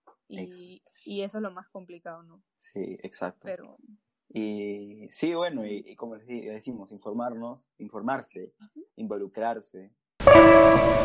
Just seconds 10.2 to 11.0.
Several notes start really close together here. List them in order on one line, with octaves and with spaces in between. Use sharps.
C#5 D5 E4